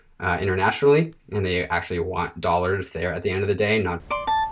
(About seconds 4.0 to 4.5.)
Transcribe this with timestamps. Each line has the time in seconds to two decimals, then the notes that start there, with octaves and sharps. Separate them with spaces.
4.10 D5 C6
4.27 A5